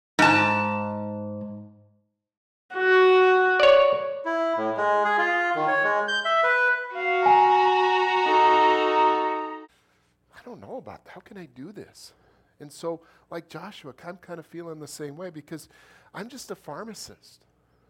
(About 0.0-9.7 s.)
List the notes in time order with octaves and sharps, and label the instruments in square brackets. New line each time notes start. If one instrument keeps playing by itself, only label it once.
[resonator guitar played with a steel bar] G#2 A5
[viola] F#4
[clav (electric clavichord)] C#5 D5
[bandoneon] E4
A2
G#3
G#4
F4
D#3
C#5
G#3
G6
E5
B4
[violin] F#4 [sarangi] F5
[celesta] G#5 [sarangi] A#5
[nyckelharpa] D#4 A4